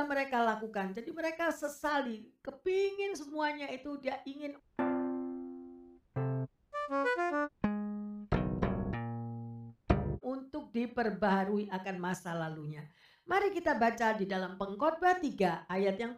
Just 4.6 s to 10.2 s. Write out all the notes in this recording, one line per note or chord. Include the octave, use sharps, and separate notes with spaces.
C4 F4 D5 A5
C3 A4
D5
C#4
B4
F4
D4
G#3
F#1 B1 D#3
D#1 C2 G2 F#3
A#2
G1 C#2 A#2 G3